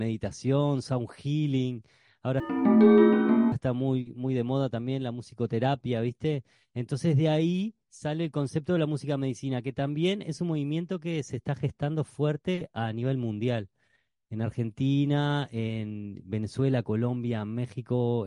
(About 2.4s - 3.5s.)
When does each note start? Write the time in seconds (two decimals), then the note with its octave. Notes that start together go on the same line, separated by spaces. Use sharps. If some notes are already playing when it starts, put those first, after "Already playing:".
Already playing: E4
2.49 C4
2.65 A3
2.81 G#4
2.98 F4
3.13 C#4
3.29 A#3